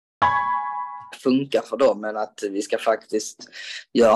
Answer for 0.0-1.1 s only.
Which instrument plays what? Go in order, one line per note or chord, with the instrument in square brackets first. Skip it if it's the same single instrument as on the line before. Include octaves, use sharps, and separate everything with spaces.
[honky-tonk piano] G#5 B5 C#6 G#6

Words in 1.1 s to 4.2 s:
funka för dem än att vi ska faktiskt göra